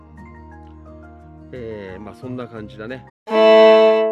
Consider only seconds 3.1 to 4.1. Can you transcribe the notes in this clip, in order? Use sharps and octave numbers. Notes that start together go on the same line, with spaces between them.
A3 E4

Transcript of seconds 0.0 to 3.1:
えーえーまあそんな感じだね。